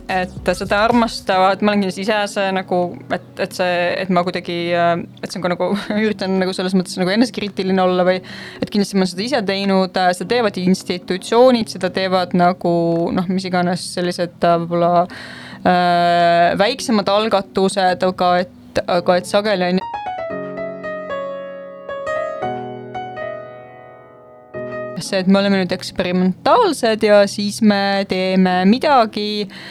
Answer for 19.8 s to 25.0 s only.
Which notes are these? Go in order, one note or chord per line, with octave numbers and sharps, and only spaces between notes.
A#5
G#5
F#5
E5
C#3 F#3 D#5
E5
D#5
C#5
C#5
D#5
E5
B2 G#3 F#5
F#5
D#5
E5
B2 G#3 D#5
D#5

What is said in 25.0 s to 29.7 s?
jah see, et me oleme nüüd eksperimentaalsed ja siis me teeme midagi.